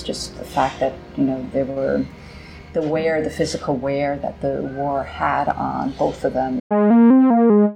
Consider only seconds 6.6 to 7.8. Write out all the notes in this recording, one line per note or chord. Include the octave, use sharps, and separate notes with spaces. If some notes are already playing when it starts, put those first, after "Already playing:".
G#3
A#3
C4
A#3
G#3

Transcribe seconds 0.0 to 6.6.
just the fact that you know there were the wear, the physical wear that the war had on both of them